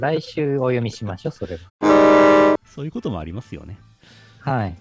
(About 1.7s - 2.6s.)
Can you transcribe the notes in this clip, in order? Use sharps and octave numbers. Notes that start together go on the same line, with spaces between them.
G#2 D#3 G3 D#4